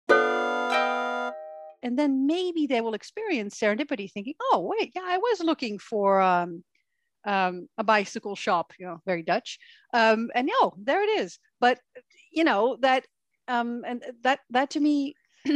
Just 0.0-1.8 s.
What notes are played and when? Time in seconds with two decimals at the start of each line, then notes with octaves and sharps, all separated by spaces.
0.09 B3 D4 F4 A4 C#5 F5
0.70 D#5 G5 E6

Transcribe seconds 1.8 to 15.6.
And then maybe they will experience serendipity, thinking, "Oh, wait, yeah, I was looking for um, um, a bicycle shop, you know, very Dutch, um, and no, there it is." But you know that, um, and that that to me